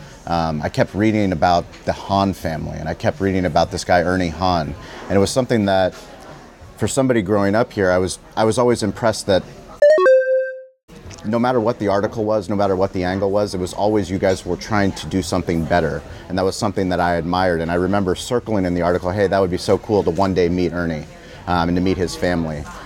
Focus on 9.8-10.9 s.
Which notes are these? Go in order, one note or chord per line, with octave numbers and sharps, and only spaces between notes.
D5
D#5
F#4
C5